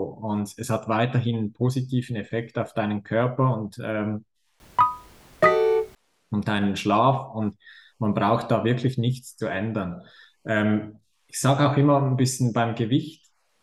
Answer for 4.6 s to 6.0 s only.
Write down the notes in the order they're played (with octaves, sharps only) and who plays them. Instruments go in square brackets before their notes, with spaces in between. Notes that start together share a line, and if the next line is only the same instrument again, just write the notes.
[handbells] B5 D#6
[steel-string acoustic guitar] F#4 G4 A4 [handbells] D#5 D#6 B6